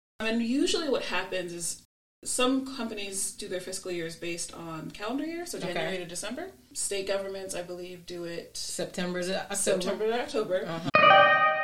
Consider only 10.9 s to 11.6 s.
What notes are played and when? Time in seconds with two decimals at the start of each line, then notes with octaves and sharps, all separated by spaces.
10.95 D#5
11.03 D5
11.10 G5
11.18 D#5